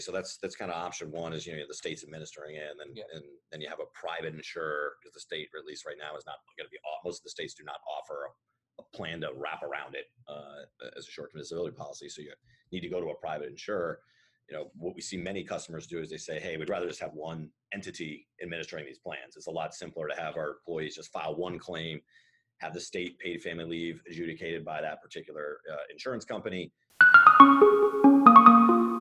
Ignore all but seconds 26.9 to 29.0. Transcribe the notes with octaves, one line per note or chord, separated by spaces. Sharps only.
F#6
F6
D#6
C#4 C#6
G#4
G#4
C#4
A#3 D#6
C#6
A#3 D#6
F4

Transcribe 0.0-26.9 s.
So that's that's kind of option one is you know the state's administering it, and then Yeah. and then you have a private insurer because the state, or at least right now, is not going to be. Most of the states do not offer a, a plan to wrap around it uh, as a short-term disability policy. So you need to go to a private insurer. You know what we see many customers do is they say, "Hey, we'd rather just have one entity administering these plans. It's a lot simpler to have our employees just file one claim." Have the state paid family leave adjudicated by that particular uh, insurance company,